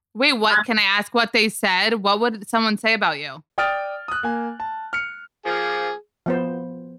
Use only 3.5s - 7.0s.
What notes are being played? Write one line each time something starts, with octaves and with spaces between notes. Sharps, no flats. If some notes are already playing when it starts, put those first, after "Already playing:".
D5 G5 D#6 F6 A6 D7
D#6 F#6
A#3 G#5
A5
F6 C#7
F3 A#3 G#4
F3 B3 C5